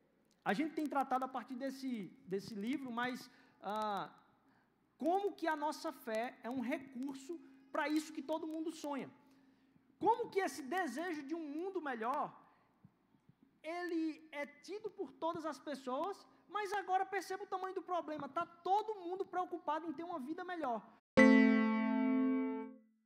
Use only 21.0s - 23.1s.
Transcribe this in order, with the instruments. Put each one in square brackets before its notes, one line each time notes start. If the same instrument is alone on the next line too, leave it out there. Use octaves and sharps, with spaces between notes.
[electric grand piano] A3 B6 [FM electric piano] C4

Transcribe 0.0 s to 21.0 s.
a gente tem tratado a partir desse, desse livro, mas ah, como que a nossa fé é um recurso para isso que todo mundo sonha. Como que esse desejo de um mundo melhor, ele é tido por todas as pessoas, mas agora perceba o tamanho do problema, está todo mundo preocupado em ter uma vida melhor.